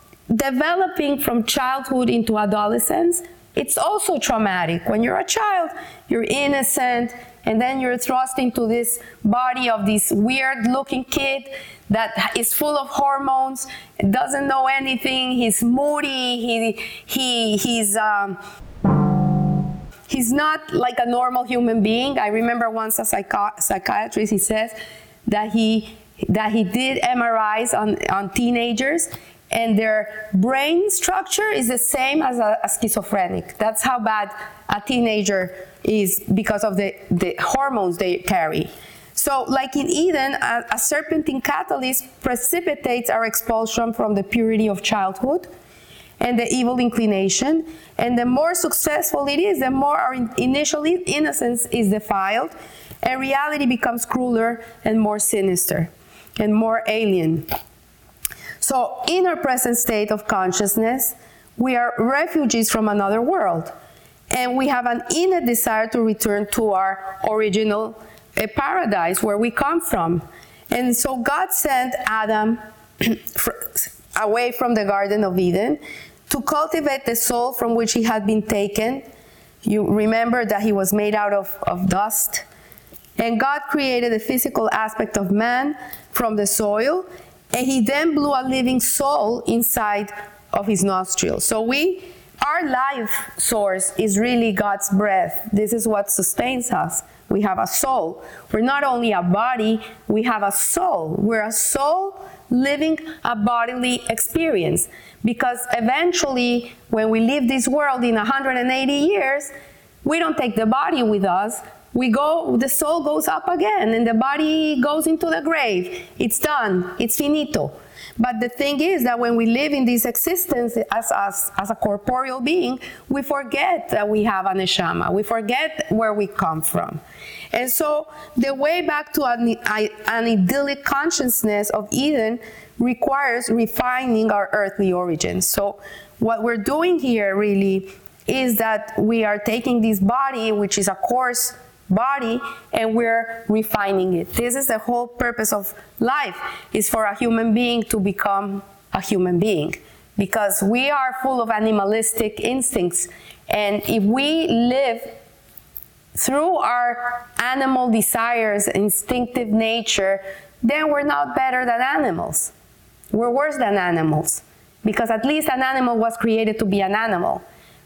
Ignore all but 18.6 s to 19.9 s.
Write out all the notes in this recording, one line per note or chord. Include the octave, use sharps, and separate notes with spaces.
D3 F3 G3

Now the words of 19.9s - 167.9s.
he's not like a normal human being. I remember once a psychi- psychiatrist, he says that he, that he did MRIs on, on teenagers and their brain structure is the same as a, a, schizophrenic. That's how bad a teenager is because of the, the hormones they carry. So, like in Eden, a, a serpentine catalyst precipitates our expulsion from the purity of childhood and the evil inclination. And the more successful it is, the more our initial innocence is defiled, and reality becomes crueler and more sinister and more alien. So, in our present state of consciousness, we are refugees from another world, and we have an innate desire to return to our original uh, paradise where we come from. And so, God sent Adam away from the Garden of Eden to cultivate the soul from which he had been taken. You remember that he was made out of, of dust. And God created the physical aspect of man from the soil and he then blew a living soul inside of his nostrils. So we our life source is really God's breath. This is what sustains us. We have a soul. We're not only a body, we have a soul. We're a soul living a bodily experience. Because eventually, when we leave this world in 180 years, we don't take the body with us, we go, the soul goes up again and the body goes into the grave. It's done, it's finito. But the thing is that when we live in this existence as, as, as a corporeal being, we forget that we have an neshama. We forget where we come from. And so the way back to an, an idyllic consciousness of Eden requires refining our earthly origins. So what we're doing here really is that we are taking this body, which is a coarse body and we're refining it. This is the whole purpose of life is for a human being to become a human being because we are full of animalistic instincts and if we live through our animal desires, instinctive nature, then we're not better than animals. We're worse than animals because at least an animal was created to be an animal.